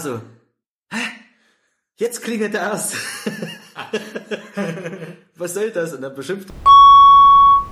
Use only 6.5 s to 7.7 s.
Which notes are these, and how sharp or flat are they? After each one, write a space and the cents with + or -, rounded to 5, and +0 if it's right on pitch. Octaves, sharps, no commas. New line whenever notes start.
C#6 +10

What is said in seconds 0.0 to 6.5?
so, hä? Jetzt klingelt er erst. Was soll das? Und dann beschimpft